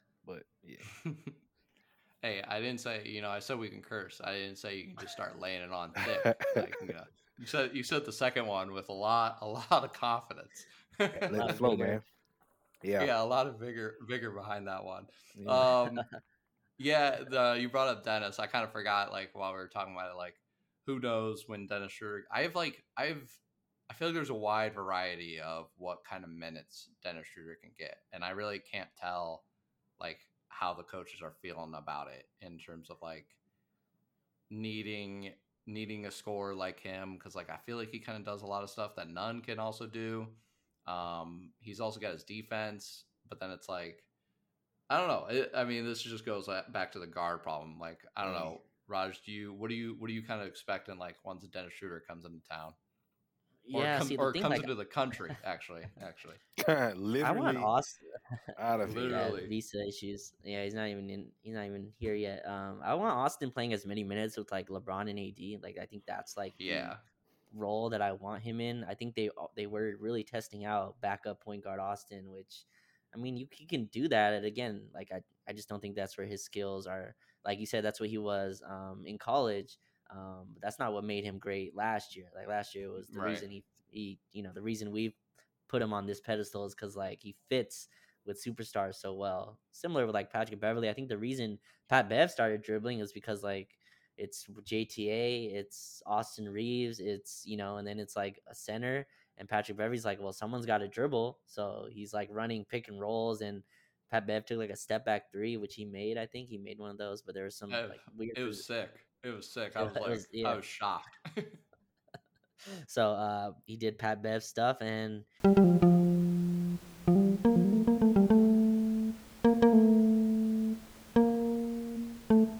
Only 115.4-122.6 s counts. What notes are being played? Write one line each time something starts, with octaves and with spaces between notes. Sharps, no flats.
G3
G3
F3
F3
F3
G3
A#3
F3
G3
A3
A#3
A3
G3
A3
A#3
A#3
A3
A#3
A3